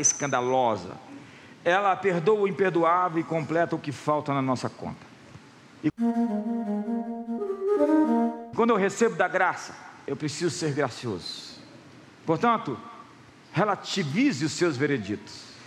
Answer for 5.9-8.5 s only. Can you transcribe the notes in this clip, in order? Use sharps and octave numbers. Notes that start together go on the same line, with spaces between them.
A#3
A#3
G#3
A#3
G#3
A#3
A#3
A#3
G#4
G4
G#4
D4
D#4
A#3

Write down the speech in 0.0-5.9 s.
escandalosa. Ela perdoa o imperdoável e completa o que falta na nossa conta. E